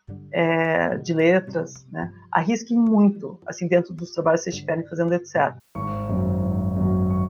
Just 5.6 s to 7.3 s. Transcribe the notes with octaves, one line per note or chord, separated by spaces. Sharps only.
G#1 C#6
F#2 F#3
G#1
F#2 F#3
C#6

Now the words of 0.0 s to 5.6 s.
é, de letras, né? arrisquem muito, assim, dentro dos trabalhos que vocês estiverem fazendo, etc.